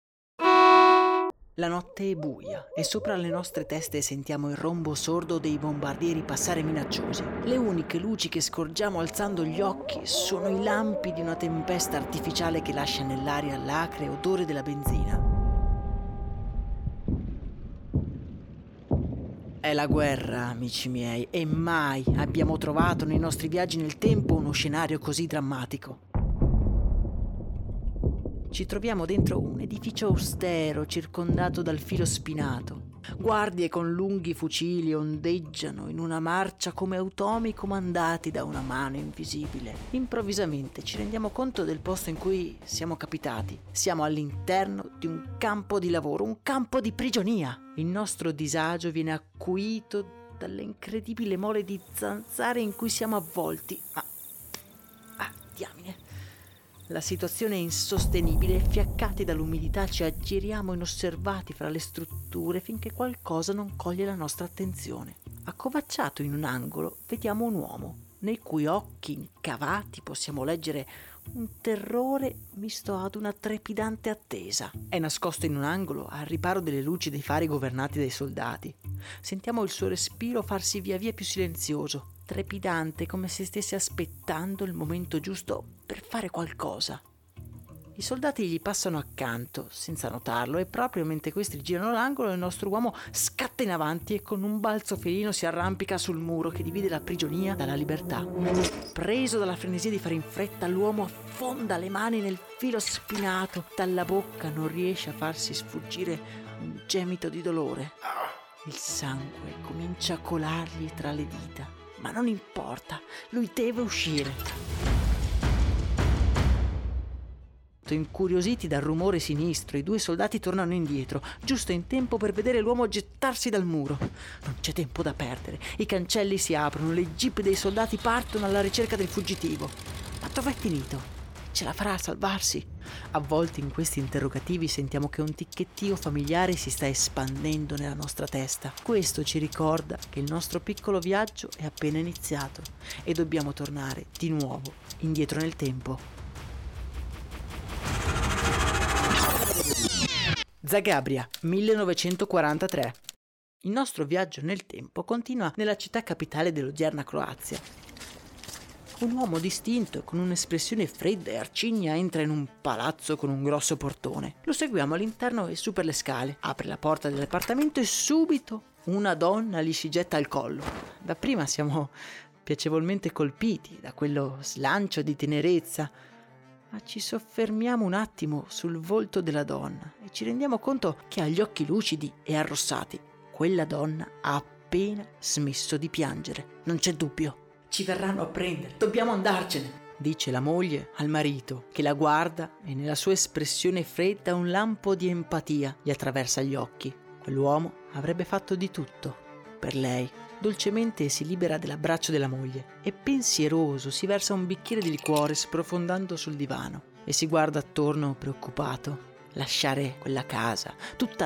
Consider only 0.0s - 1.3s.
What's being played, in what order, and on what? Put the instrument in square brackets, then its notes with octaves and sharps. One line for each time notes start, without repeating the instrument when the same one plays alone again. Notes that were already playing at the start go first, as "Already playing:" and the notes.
[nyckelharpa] E4 F#4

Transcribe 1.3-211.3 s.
La notte è buia e sopra le nostre teste sentiamo il rombo sordo dei bombardieri passare minacciosi. Le uniche luci che scorgiamo alzando gli occhi sono i lampi di una tempesta artificiale che lascia nell'aria l'acre odore della benzina. È la guerra, amici miei, e mai abbiamo trovato nei nostri viaggi nel tempo uno scenario così drammatico. Ci troviamo dentro un edificio austero circondato dal filo spinato. Guardie con lunghi fucili ondeggiano in una marcia come automi comandati da una mano invisibile. Improvvisamente ci rendiamo conto del posto in cui siamo capitati. Siamo all'interno di un campo di lavoro, un campo di prigionia. Il nostro disagio viene acuito dall'incredibile mole di zanzare in cui siamo avvolti. Ma... Ah, diamine. La situazione è insostenibile e fiaccati dall'umidità ci aggiriamo inosservati fra le strutture finché qualcosa non coglie la nostra attenzione. Accovacciato in un angolo vediamo un uomo, nei cui occhi incavati possiamo leggere un terrore misto ad una trepidante attesa. È nascosto in un angolo al riparo delle luci dei fari governati dai soldati. Sentiamo il suo respiro farsi via via più silenzioso trepidante come se stesse aspettando il momento giusto per fare qualcosa. I soldati gli passano accanto, senza notarlo, e proprio mentre questi girano l'angolo, il nostro uomo scatta in avanti e con un balzo felino si arrampica sul muro che divide la prigionia dalla libertà. Preso dalla frenesia di fare in fretta, l'uomo affonda le mani nel filo spinato, dalla bocca non riesce a farsi sfuggire un gemito di dolore. Il sangue comincia a colargli tra le dita ma non importa, lui deve uscire. Incuriositi dal rumore sinistro, i due soldati tornano indietro, giusto in tempo per vedere l'uomo gettarsi dal muro. Non c'è tempo da perdere, i cancelli si aprono, le jeep dei soldati partono alla ricerca del fuggitivo. Ma dov'è finito? Ce la farà a salvarsi? Avvolti in questi interrogativi sentiamo che un ticchettio familiare si sta espandendo nella nostra testa. Questo ci ricorda che il nostro piccolo viaggio è appena iniziato e dobbiamo tornare di nuovo indietro nel tempo. Zagabria, 1943. Il nostro viaggio nel tempo continua nella città capitale dell'odierna Croazia, Un uomo distinto con un'espressione fredda e arcigna entra in un palazzo con un grosso portone. Lo seguiamo all'interno e su per le scale. Apre la porta dell'appartamento e subito una donna gli si getta al collo. Dapprima siamo piacevolmente colpiti da quello slancio di tenerezza, ma ci soffermiamo un attimo sul volto della donna e ci rendiamo conto che ha gli occhi lucidi e arrossati. Quella donna ha appena smesso di piangere, non c'è dubbio. Ci verranno a prendere, dobbiamo andarcene, dice la moglie al marito, che la guarda e nella sua espressione fredda un lampo di empatia gli attraversa gli occhi. Quell'uomo avrebbe fatto di tutto per lei. Dolcemente si libera dell'abbraccio della moglie e pensieroso si versa un bicchiere di liquore sprofondando sul divano e si guarda attorno preoccupato. Lasciare quella casa, tutta